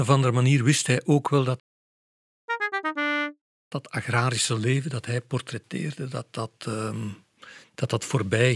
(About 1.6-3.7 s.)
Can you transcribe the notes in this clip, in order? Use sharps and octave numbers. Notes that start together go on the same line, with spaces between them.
A#4
G#4
G4
D#4
D4